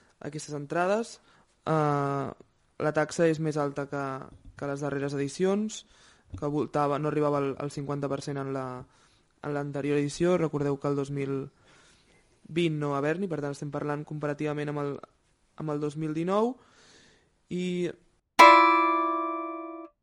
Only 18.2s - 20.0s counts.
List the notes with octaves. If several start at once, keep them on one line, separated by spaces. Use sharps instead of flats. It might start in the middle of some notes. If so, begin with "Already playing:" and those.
E4 F4 D5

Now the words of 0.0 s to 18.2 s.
aquestes entrades. Uh, la taxa és més alta que, que les darreres edicions, que voltava, no arribava al, al 50% en la en l'anterior edició. Recordeu que el 2020 no va haver-n'hi, per tant estem parlant comparativament amb el, amb el 2019 i